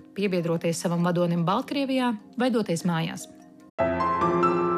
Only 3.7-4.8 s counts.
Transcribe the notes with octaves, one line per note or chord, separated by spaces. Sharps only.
F2 E5
C6
F3 D6
E6